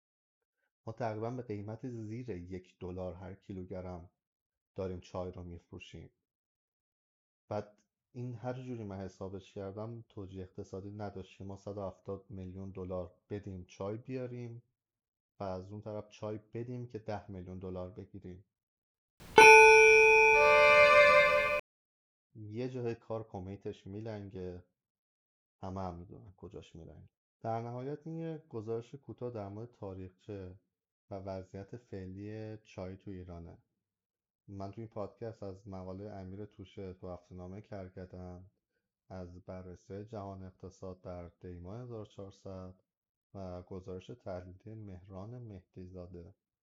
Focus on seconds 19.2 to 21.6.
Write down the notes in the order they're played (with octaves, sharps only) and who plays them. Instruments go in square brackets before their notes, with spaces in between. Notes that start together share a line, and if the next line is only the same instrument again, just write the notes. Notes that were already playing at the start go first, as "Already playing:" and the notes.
[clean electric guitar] A4 [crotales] F#6 D7 D#7
[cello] C5 D5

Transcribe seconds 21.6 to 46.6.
یه جای کار کمیتش میلنگه. همه هم می‌دونن کجاش میلنگه. در نهایت این یه گزارش کوتاه در مورد تاریخچه و وضعیت فعلی چای تو ایرانه. من تو این پادکست از مقاله امیر توشه تو هفته‌نامه کرگدن از بررسی جهان اقتصاد در دی ماه 1400 و گزارش تحلیلی مهران مهدیزاده